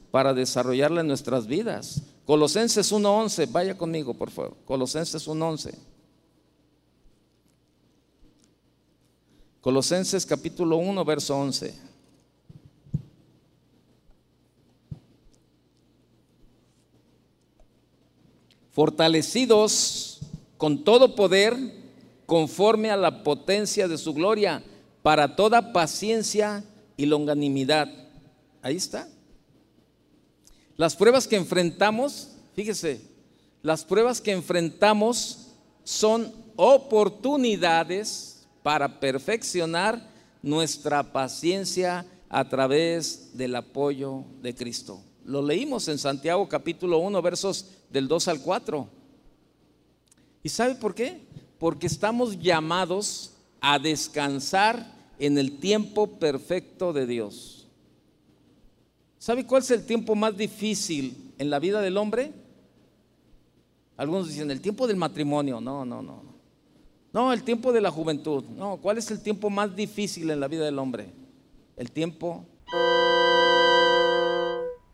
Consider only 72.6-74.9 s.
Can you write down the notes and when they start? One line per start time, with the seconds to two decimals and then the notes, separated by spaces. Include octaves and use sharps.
72.73 F3 B4 B5 G6